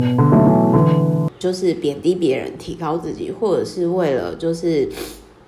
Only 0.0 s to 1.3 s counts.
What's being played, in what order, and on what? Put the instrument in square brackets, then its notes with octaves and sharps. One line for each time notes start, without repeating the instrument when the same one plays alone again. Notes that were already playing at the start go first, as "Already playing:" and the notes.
Already playing: [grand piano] B2
[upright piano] D3
[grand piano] F#3 A3 E4 A4
[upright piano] E3
[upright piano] D3 [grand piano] E3